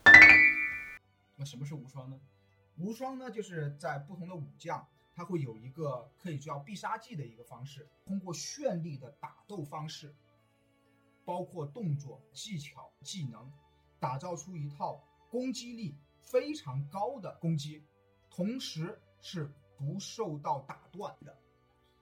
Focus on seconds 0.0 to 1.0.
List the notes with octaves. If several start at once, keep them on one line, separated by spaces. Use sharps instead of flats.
A6
B6
C#7
D7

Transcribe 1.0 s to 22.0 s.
那什么是无双呢？无双呢，就是在不同的武将，他会有一个可以叫必杀技的一个方式，通过绚丽的打斗方式，包括动作、技巧、技能，打造出一套攻击力非常高的攻击，同时是不受到打断的。